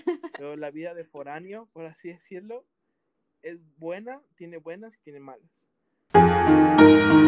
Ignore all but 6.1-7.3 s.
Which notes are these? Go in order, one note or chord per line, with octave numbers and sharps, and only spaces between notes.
F2 G#4
D#3
G#2 A#4
D#3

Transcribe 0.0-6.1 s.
Pero la vida de foráneo, por así decirlo, es buena, tiene buenas y tiene malas.